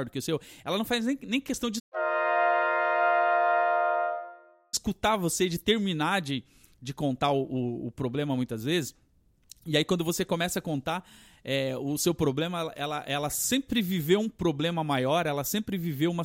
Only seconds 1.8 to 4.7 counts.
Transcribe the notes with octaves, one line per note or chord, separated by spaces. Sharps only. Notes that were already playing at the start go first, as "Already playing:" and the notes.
F4 A#4 C5 D#5 F5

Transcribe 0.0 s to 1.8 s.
do que o seu, ela não faz nem, nem questão de